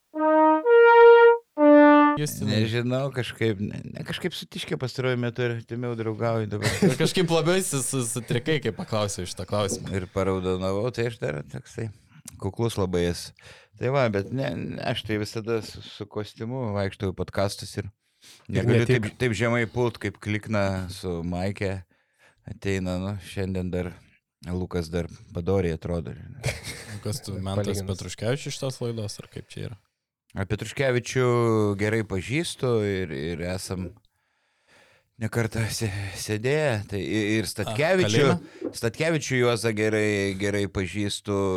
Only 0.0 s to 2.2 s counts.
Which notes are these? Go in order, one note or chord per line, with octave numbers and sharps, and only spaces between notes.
D#4
A#4
D4